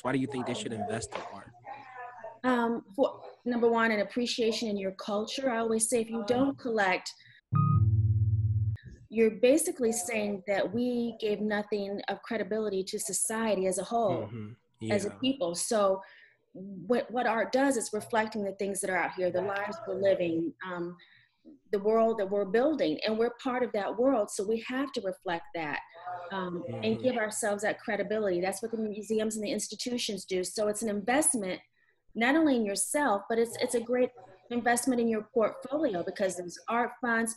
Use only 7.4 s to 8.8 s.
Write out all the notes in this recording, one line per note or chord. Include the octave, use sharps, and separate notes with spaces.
A2 D3 F3 D#6
F#2 A2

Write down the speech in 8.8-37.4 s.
you're basically saying that we gave nothing of credibility to society as a whole, mm-hmm. yeah. as a people. So what what art does is reflecting the things that are out here, the lives we're living, um, the world that we're building, and we're part of that world. So we have to reflect that um, and mm-hmm. give ourselves that credibility. That's what the museums and the institutions do. So it's an investment not only in yourself, but it's it's a great investment in your portfolio because there's art funds.